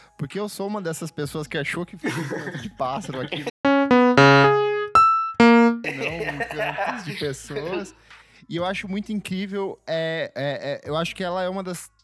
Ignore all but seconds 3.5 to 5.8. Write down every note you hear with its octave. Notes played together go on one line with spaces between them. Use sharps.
C#4
B3
C#3
G#4
E6
A#3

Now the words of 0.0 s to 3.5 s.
porque eu sou uma dessas pessoas que achou que foi um canto de pássaro, aquilo